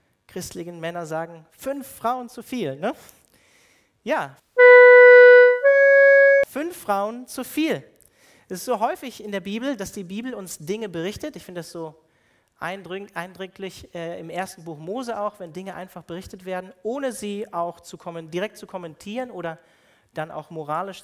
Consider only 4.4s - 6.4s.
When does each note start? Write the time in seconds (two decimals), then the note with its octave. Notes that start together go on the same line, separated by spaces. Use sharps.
4.59 B4
5.63 C#5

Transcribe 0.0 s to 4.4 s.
christlichen Männer sagen, fünf Frauen zu viel. Ne? Ja,